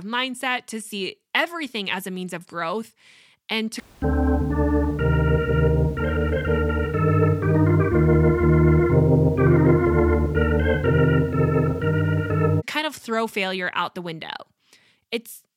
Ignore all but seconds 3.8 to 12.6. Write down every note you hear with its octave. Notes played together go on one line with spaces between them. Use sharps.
D2 D3 C4
D2 D3 D4
D2 C3 D#3 A#4
D2 C3 D#3
D#2 D3 A#4 C5
A#4
A#4
C5
D#2 D3 A#4
A#4
G2 D#3 A4
G2 D#3 G4
D#4
F4
G4
D#2 D#3 F4
D#2 D#3
F2 C3 D#3
F2 C3 D#3 G4
F4
D#4
F4
D#2 D3
D#2 D3 A#4
C5
F2 C3 D#3 A#4
F2 C3 D#3 A4
G2 D#3 A#4
A#4
A#4
A#4
G2 D#3 A4